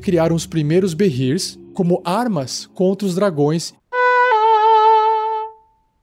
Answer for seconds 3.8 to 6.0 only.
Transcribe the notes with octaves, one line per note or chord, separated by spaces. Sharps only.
B4
A4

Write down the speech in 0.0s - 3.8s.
criaram os primeiros Behirs como armas contra os dragões